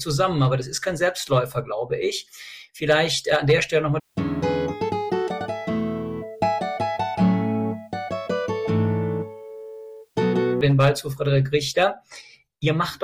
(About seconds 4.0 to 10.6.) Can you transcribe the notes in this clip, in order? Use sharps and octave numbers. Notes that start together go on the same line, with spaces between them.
E2 D3 G#3 C#4 E4
G#4 B4
G#4
A4
G#4
F#4 A4
D5 F#5
F#5
E5 G#5
E2 B2 A3 E4
E5 G#5
D5 F#5
E5 G#5
F#5 A5
A2 F#3 A3 C#4 E5 G#5
D5 F#5
C#5 E5
B4 D5
A4 C#5
G#2 E3 A3 D4
B2 F#3 B3 F#4 A4
F#4 A4